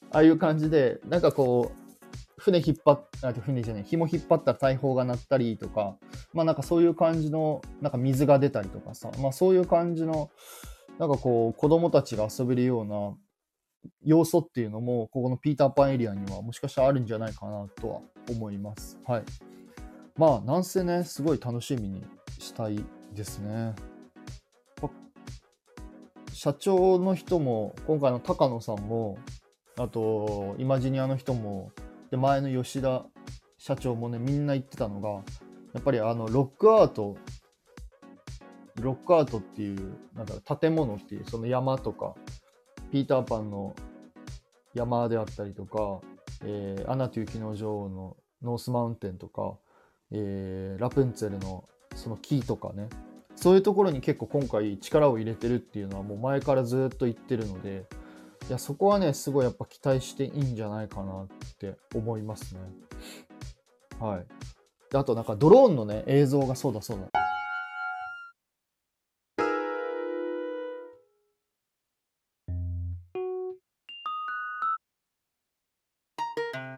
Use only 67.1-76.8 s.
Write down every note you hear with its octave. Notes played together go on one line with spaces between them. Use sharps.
F#5 G#5 F6
D#4 F4 G#4 A#4 B4 E6 F6
F2
F#4
F7
D#6
F#6
E6
A#5
A#4
C3